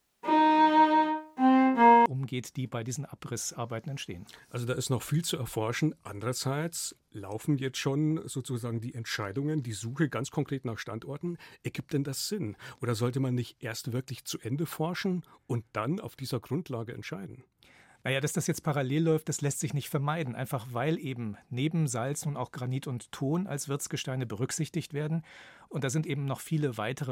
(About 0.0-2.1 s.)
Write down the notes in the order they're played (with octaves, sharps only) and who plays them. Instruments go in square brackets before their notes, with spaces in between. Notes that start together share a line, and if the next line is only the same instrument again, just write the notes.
[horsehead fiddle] D#4
C4
A#3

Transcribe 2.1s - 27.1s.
umgeht, die bei diesen Abrissarbeiten entstehen. Also da ist noch viel zu erforschen. Andererseits laufen jetzt schon sozusagen die Entscheidungen, die Suche ganz konkret nach Standorten. Ergibt denn das Sinn? Oder sollte man nicht erst wirklich zu Ende forschen und dann auf dieser Grundlage entscheiden? Naja, dass das jetzt parallel läuft, das lässt sich nicht vermeiden, einfach weil eben neben Salz nun auch Granit und Ton als Wirtsgesteine berücksichtigt werden. Und da sind eben noch viele weitere